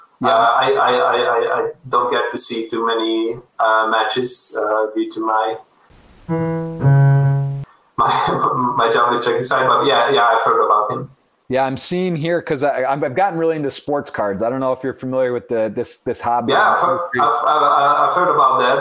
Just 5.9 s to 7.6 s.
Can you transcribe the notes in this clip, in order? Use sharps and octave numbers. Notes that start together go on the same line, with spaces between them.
E3
C#3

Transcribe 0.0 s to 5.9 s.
Yeah. Uh, I, I, I, I don't get to see too many uh, matches uh, due to my